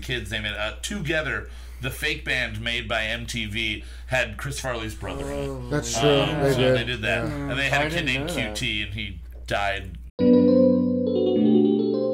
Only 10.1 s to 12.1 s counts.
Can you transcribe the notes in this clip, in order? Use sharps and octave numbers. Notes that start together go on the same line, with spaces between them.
G2 F#3 B3 D4 B4
B4
C5
A4
F#4
F#4
B2 A3 D4
G4
F#4
G4
A4
C5